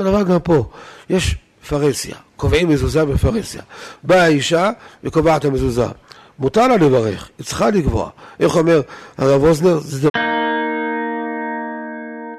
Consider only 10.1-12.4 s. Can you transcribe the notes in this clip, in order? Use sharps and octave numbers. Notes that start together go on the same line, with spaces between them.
A#3 D#4